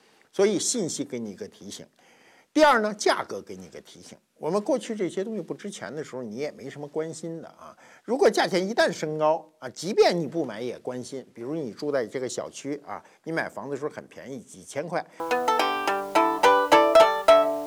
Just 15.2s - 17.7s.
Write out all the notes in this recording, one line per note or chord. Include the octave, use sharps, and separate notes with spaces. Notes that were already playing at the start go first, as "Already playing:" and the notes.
Already playing: E3
B3
A4
D3 G4
G3
D3 E4 A4
D4 G4 B4
E4 A4 D5
E5
G3 A4 D5
D3 E5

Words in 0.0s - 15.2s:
所以，信息给你一个提醒。第二呢，价格给你个提醒。我们过去这些东西不值钱的时候，你也没什么关心的啊。如果价钱一旦升高啊，即便你不买也关心。比如你住在这个小区啊，你买房子的时候很便宜，几千块。